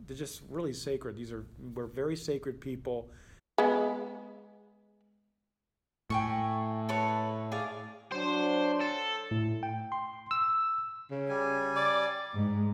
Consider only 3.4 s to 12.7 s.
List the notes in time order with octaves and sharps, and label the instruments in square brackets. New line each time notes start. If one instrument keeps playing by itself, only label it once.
[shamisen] G#3 B3
[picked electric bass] A2 [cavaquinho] G5 G#5 C#6
[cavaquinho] A4 B4 C#5
G#4 D5 F5
[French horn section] F#3 D4 [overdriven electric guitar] C5
[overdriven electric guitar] A4
[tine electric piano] A2
G5
C6
E6
[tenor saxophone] C#3
[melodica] G3 G#5
[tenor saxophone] D5
[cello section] G#2